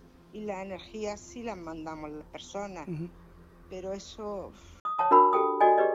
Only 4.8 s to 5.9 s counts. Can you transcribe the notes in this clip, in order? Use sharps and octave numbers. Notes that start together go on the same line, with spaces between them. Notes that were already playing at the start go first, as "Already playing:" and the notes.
D#6
C#5 F#5 A5 D#6
D4 F#4 A#4 F#5 B5 E6
G4 A4 G5 D#6
F#4 A4 D5 D#5 G#5
G4 G#4 B4 D5 D#5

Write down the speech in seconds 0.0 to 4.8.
y las energías sí las mandamos las personas. Pero eso